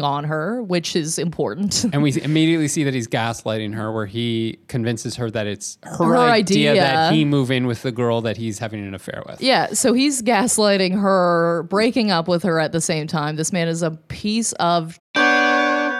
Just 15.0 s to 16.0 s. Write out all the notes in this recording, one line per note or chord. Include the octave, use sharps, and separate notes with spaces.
B3 D4 C#5 G6